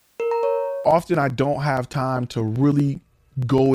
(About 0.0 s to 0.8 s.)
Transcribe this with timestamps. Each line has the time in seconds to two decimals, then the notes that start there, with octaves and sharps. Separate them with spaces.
0.20 A#4
0.31 A#5
0.43 C#5